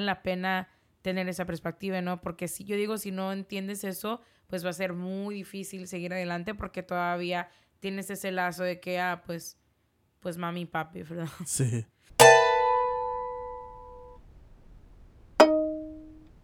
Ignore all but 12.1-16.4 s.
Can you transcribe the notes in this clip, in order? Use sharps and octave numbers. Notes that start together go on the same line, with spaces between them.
A#4 B4 E5 G5 A5
D#4 D#5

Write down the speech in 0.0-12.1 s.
la pena tener esa perspectiva, ¿no? Porque si yo digo, si no entiendes eso, pues va a ser muy difícil seguir adelante porque todavía tienes ese lazo de que, ah, pues, pues mami y papi, ¿verdad? Sí.